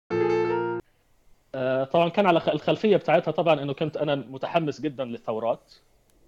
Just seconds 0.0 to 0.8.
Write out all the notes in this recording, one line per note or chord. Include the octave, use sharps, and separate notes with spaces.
A#2 F3 A4
G#4
A4
A4
A#4